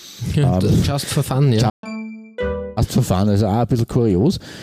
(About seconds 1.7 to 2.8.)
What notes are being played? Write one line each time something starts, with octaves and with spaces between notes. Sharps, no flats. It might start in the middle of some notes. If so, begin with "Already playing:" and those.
A3 D7
D#2 G3 B4